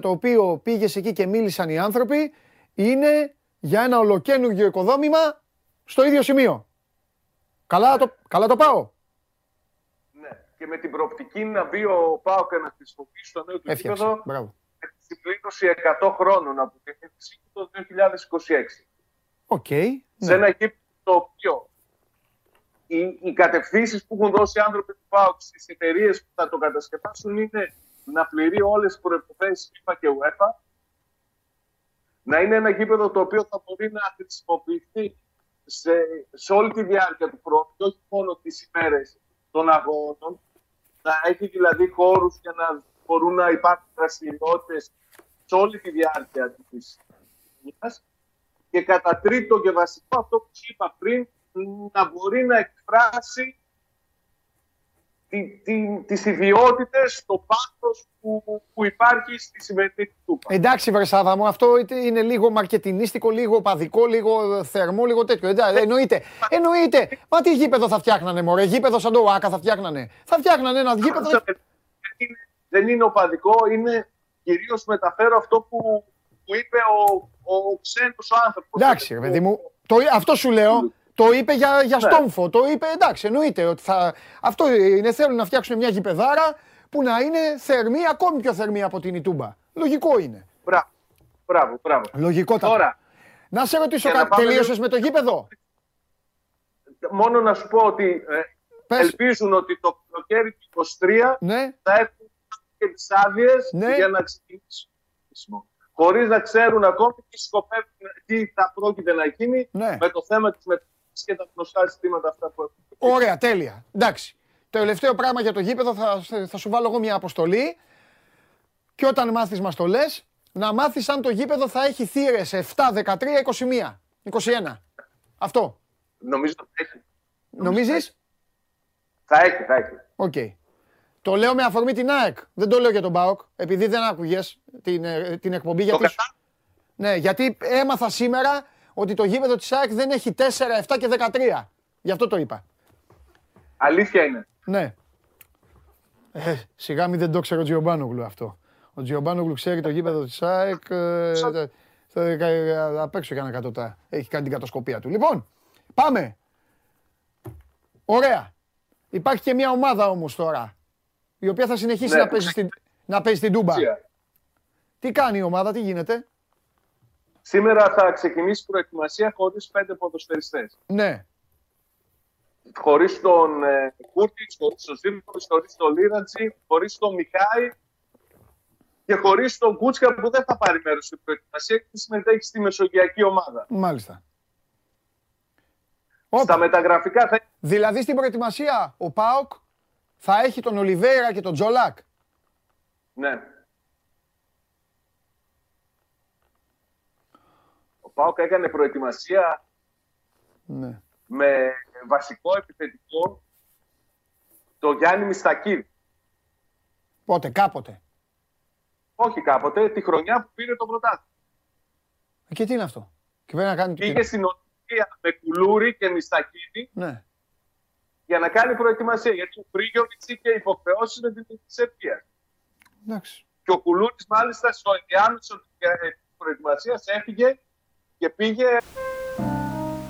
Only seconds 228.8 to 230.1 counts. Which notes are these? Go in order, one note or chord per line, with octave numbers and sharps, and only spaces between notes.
C5
C2 D4
D#4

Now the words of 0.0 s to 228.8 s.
το οποίο πήγες εκεί και μίλησαν οι άνθρωποι είναι για ένα ολοκαίνουργιο οικοδόμημα στο ίδιο σημείο. Καλά το, καλά το πάω; Ναι. Και με την προοπτική να μπει ο ΠΑΟΚ και να χρησιμοποιήσει το νέο του Έφτιαξε. γήπεδο Μπράβο. Με τη συμπλήρωση 100 χρόνων από την ίδρυσή του το 2026. Οκ. σε ναι. ένα γήπεδο το οποίο οι, οι κατευθύνσεις που έχουν δώσει οι άνθρωποι του ΠΑΟΚ στις εταιρείες που θα το κατασκευάσουν είναι να πληρεί όλες τις προποθέσει FIFA και UEFA, να είναι ένα γήπεδο το οποίο θα μπορεί να χρησιμοποιηθεί σε, σε όλη τη διάρκεια του χρόνου και όχι μόνο τις ημέρες των αγώνων, να έχει δηλαδή χώρους για να μπορούν να υπάρχουν δραστηριότητες σε όλη τη διάρκεια της χρονιάς. Και κατά τρίτο και βασικό αυτό που σου είπα πριν, να μπορεί να εκφράσει τι, τι, τις ιδιότητες, το πάθος που, που υπάρχει στη σημερινή Τούπα. Εντάξει, Βρεσάβα μου, αυτό είτε είναι λίγο μαρκετινίστικο, λίγο παδικό, λίγο θερμό, λίγο τέτοιο. Εντάξει, εννοείται. Εννοείται. Μα τι γήπεδο θα φτιάχνανε, Μωρέ. Γήπεδο σαν το ΟΑΚΑ θα φτιάχνανε. Θα φτιάχνανε ένα γήπεδο. Δεν είναι, δεν είναι οπαδικό, είναι κυρίως μεταφέρω αυτό που, που είπε ο, ο ξένος ο άνθρωπος. Εντάξει, ρε παιδί μου. Το, αυτό σου λέω. Το είπε για, για Ναι. στόμφο. Το είπε, εντάξει, εννοείται ότι θα. Αυτό είναι. Θέλουν να φτιάξουν μια γηπεδάρα που να είναι θερμή, ακόμη πιο θερμή από την Ιτούμπα. Λογικό είναι. Μπράβο, μπράβο, μπράβο. Λογικότατο. Τώρα, Να σε ρωτήσω Για να κάτι. πάμε Τελείωσες λίγο- με το γήπεδο; μόνο να σου πω ότι ε, Πες. ελπίζουν ότι το καλοκαίρι του 23 Ναι. θα έχουν και τις άδειες Ναι. για να ξεκινήσουν το χτίσιμο. Χωρίς να ξέρουν ακόμη τι σκοπεύουν, τι θα πρόκειται να γίνει Ναι. με το θέμα της μεταφοράς και τα γνωστά ζητήματα αυτά που έχουν. Ωραία, τέλεια. Εντάξει. Το τελευταίο πράγμα για το γήπεδο θα, θα σου βάλω εγώ μια αποστολή. Και όταν μάθεις μας το λες, να μάθεις αν το γήπεδο θα έχει θύρες 7, 13, 21. 21. Αυτό. Νομίζω ότι θα έχει. Νομίζεις; Θα έχει, θα έχει. Οκ. Το λέω με αφορμή την ΑΕΚ. Δεν το λέω για τον ΠΑΟΚ, επειδή δεν άκουγες την, ε, την εκπομπή. Το Γιατί, κατά... ναι, γιατί έμαθα σήμερα ότι το γήπεδο της ΑΕΚ δεν έχει 4, 7 και 13. Γι' αυτό το είπα. Αλήθεια είναι. Ναι. Ε, σιγά μην δεν το ξέρει ο Τζιομπάνογλου αυτό. Ο Τζιομπάνογλου ξέρει το γήπεδο της ΑΕΚ ε, θα- θα- απ' έξω για ένα κατωτά. Έχει κάνει την κατοσκοπία του. Λοιπόν, πάμε. Ωραία. Υπάρχει και μια ομάδα όμως τώρα, η οποία θα συνεχίσει Ναι, να, που παίζει στην, να παίζει στην Τούμπα. Ουσία. Τι κάνει η ομάδα, τι γίνεται; Σήμερα θα ξεκινήσει προετοιμασία χωρίς πέντε ποδοσφαιριστές. Ναι. Χωρίς τον ε, Κούρτιτς, χωρίς τον Ζήμβος, χωρίς τον Λίρατζι, χωρίς τον Μιχάη και χωρίς τον Κούτσκα που δεν θα πάρει μέρος στην προετοιμασία και συμμετέχει στη Μεσογειακή ομάδα. Μάλιστα. Στα Όπα. μεταγραφικά θα Δηλαδή στην προετοιμασία ο ΠΑΟΚ θα έχει τον Ολιβέρα και τον Τζολάκ. Ναι. ΠΑΟΚ έκανε προετοιμασία Ναι. με βασικό επιθετικό το Γιάννη Μιστακίδη. Πότε, κάποτε. Όχι κάποτε, τη χρονιά που πήρε το πρωτάθλημα. Ε, Και τι είναι αυτό; Και πρέπει να κάνει. Πήγε στην Ολυμπία με κουλούρι και Μιστακίδη Ναι. Για να κάνει προετοιμασία. Γιατί ο Πρίγιοβιτς είχε υποχρεώσει με την της Σερβίας. Εντάξει. Και ο Κουλούρης μάλιστα στο ενδιάμεσο της προετοιμασίας έφυγε και πήγε